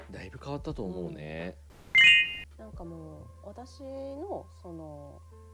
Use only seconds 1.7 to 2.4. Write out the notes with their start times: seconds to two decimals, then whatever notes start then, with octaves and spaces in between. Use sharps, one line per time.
1.95 C7
1.98 F#7
2.01 A#6
2.04 D#7
2.07 F7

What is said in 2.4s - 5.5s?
なんかもう私のその